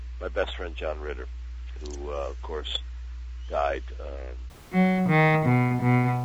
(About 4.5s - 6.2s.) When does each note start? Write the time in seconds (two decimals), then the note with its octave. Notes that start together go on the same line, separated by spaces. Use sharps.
4.72 F#3
5.09 D#3
5.45 B2
5.81 B2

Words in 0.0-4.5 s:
my best friend John Ritter, who, uh, of course, died uh,